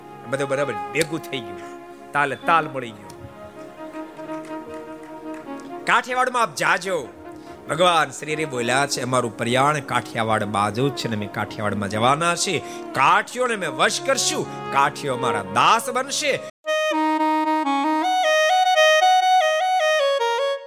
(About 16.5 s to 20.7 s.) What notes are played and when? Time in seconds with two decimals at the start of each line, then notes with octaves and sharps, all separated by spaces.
16.67 D#5
16.93 D#4
17.19 D#4
17.45 D#4
17.65 C#4
17.84 D#4
18.04 F#5
18.24 D#5
18.50 F#5
18.65 F#5
18.76 D#5
19.02 F#5
19.21 F#5
19.41 D#5
19.61 F#5
19.80 D#5
20.00 C#5
20.20 A#4
20.39 C#5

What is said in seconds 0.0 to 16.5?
બધું બરાબર ભેગું થઈ ગયું. તાલે તાલ મળી ગયો. કાઠિયાવાડમાં આપ જાજો. ભગવાન શ્રીરે બોલ્યા છે, અમારું પર્યાણ કાઠિયાવાડ બાજુ છે ને અમે કાઠિયાવાડમાં જવાના છે. કાઠીઓને અમે વશ કરશું. કાઠીઓ અમારા દાસ બનશે.